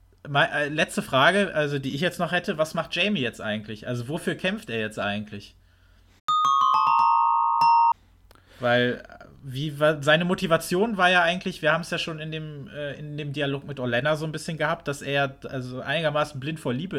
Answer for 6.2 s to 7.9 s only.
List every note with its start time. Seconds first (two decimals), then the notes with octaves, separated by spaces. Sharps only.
6.28 D#6
6.45 C#6
6.61 C6
6.74 A5
6.87 A#5
6.99 A#5
7.61 A#5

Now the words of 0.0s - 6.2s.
mal, äh, letzte Frage, also die ich jetzt noch hätte, was macht Jamie jetzt eigentlich? Also wofür kämpft er jetzt eigentlich?